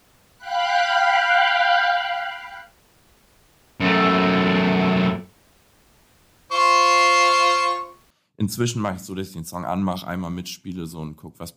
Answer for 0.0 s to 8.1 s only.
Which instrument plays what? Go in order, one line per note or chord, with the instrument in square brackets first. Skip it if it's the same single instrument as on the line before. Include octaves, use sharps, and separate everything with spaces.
[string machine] F5 G5 B5 F#6
[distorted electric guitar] F#2 A3
[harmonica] F4 C5 C#6